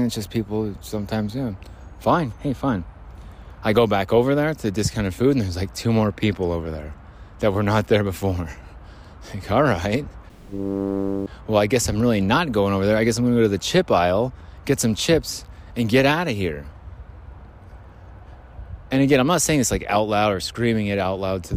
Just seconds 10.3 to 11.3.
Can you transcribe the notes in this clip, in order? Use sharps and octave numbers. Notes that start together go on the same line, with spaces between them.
G2